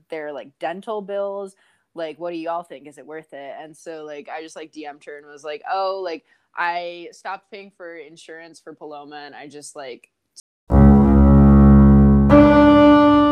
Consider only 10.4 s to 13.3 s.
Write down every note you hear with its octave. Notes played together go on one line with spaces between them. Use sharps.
C#2
C#2
D4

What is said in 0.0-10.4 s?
their like dental bills like what do y'all think? Is it worth it? And so like i just like dm'd her and was like oh like i stopped paying for insurance for paloma and i just like